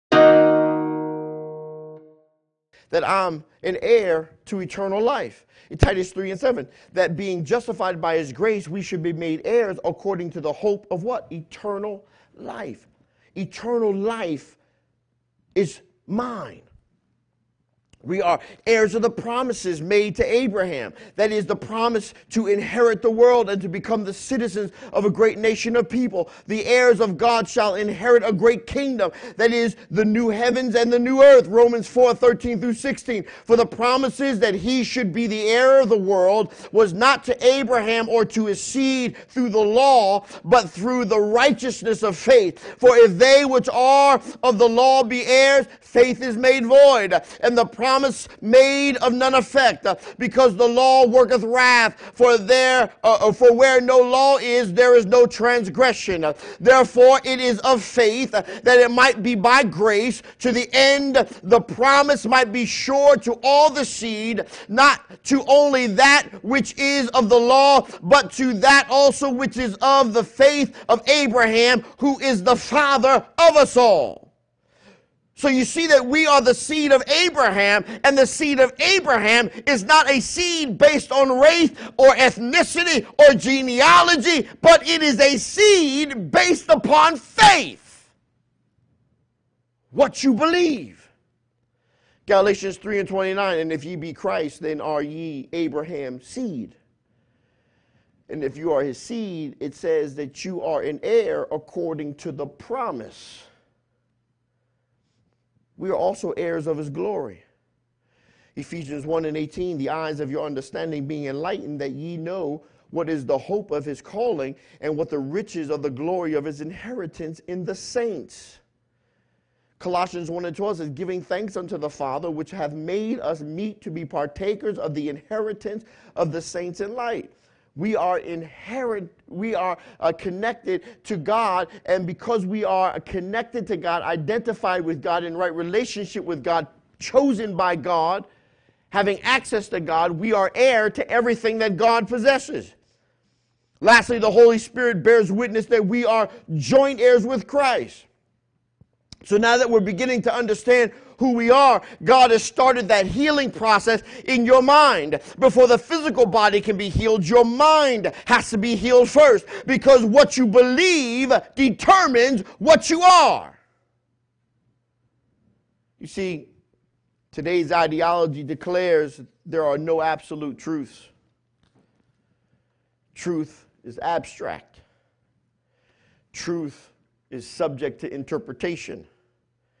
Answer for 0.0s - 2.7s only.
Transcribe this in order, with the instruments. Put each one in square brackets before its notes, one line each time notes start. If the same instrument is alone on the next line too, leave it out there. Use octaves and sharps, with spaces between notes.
[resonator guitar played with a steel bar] D#3 A#3 D#4 F#4 D#5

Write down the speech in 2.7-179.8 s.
that I'm an heir to eternal life. In Titus 3 and 7, that being justified by his grace, we should be made heirs according to the hope of what? Eternal life eternal life is mine. We are heirs of the promises made to Abraham. That is the promise to inherit the world and to become the citizens of a great nation of people. The heirs of God shall inherit a great kingdom. That is the new heavens and the new earth. Romans 4, 13 through 16. For the promises that he should be the heir of the world was not to Abraham or to his seed through the law, but through the righteousness of faith. For if they which are of the law be heirs, faith is made void. And the promise promise made of none effect, uh, because the law worketh wrath. For there, uh, uh, for where no law is, there is no transgression. Therefore, it is of faith that it might be by grace, to the end the promise might be sure to all the seed, not to only that which is of the law, but to that also which is of the faith of Abraham, who is the father of us all. So you see that we are the seed of Abraham, and the seed of Abraham is not a seed based on race or ethnicity or genealogy, but it is a seed based upon faith. What you believe. Galatians 3 and 29, and if ye be Christ, then are ye Abraham's seed. And if you are his seed, it says that you are an heir according to the promise we are also heirs of his glory. Ephesians 1 and 18, the eyes of your understanding being enlightened, that ye know what is the hope of his calling and what the riches of the glory of his inheritance in the saints. Colossians 1 and 12 says, giving thanks unto the Father, which hath made us meet to be partakers of the inheritance of the saints in light. We are inherent, we are uh, connected to God, and because we are connected to God, identified with God, in right relationship with God, chosen by God, having access to God, we are heir to everything that God possesses. Lastly, the Holy Spirit bears witness that we are joint heirs with Christ. So now that we're beginning to understand who we are, God has started that healing process in your mind. Before the physical body can be healed, your mind has to be healed first because what you believe determines what you are. You see, today's ideology declares there are no absolute truths. Truth is abstract. Truth is subject to interpretation.